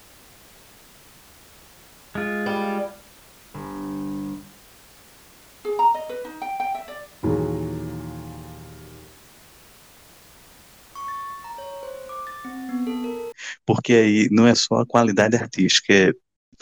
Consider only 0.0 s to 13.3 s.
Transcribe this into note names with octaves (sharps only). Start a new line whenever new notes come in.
G#3 F4
G3
G1
G#4
A#5
D#5
B4
D#4
G5
G5
E5
D5
D#2 A#2 E3 F#3 G#4
C#6
A6
A#5
C#5
C5
D6
A6
C4
B3
A4
A#4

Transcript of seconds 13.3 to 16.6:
porque aí não é só a qualidade artística, é